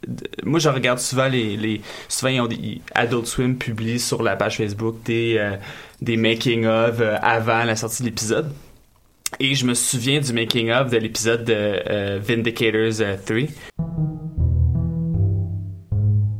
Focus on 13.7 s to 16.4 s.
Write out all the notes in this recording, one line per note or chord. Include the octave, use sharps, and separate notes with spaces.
E3
D#3
E2 B2
E3
G2
G#2